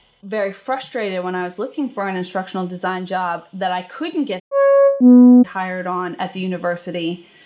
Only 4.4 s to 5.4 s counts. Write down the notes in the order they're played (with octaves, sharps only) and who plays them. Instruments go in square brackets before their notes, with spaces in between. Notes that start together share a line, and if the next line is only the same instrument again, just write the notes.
[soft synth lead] C#5
B3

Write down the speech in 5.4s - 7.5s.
hired on at the university